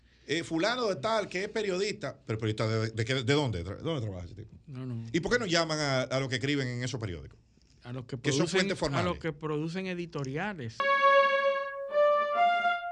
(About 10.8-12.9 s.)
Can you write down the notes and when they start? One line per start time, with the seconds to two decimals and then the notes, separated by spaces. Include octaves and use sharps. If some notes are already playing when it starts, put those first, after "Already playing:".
Already playing: C#5
11.93 D5
12.36 F5